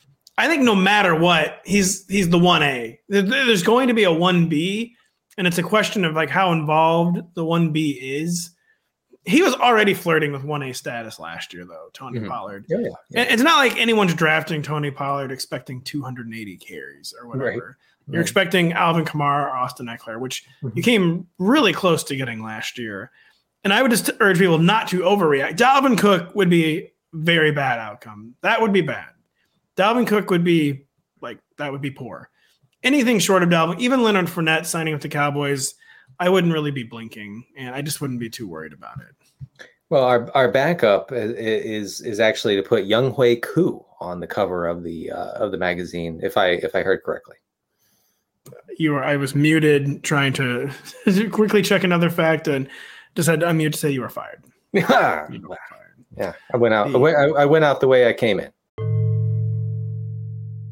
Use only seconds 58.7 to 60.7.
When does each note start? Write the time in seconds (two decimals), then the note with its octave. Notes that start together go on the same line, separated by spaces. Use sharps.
58.78 A2 D#3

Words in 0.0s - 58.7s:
I think no matter what, he's he's the one A. There's going to be a one B, and it's a question of like how involved the one B is. He was already flirting with one A status last year, though. Tony mm-hmm. Pollard. Yeah, yeah, yeah. it's not like anyone's drafting Tony Pollard expecting 280 carries or whatever. Right. You're right. expecting Alvin Kamara or Austin Ekeler, which mm-hmm. you came really close to getting last year. And I would just urge people not to overreact. Dalvin Cook would be very bad outcome. That would be bad. Dalvin Cook would be like that would be poor. Anything short of Dalvin, even Leonard Fournette signing with the Cowboys, I wouldn't really be blinking, and I just wouldn't be too worried about it. Well, our, our backup is is actually to put Younghoe Koo on the cover of the uh, of the magazine, if I if I heard correctly. You were I was muted trying to quickly check another fact and just had to unmute to say you were fired. Yeah, you were fired. yeah. I went out. I went, I went out the way I came in.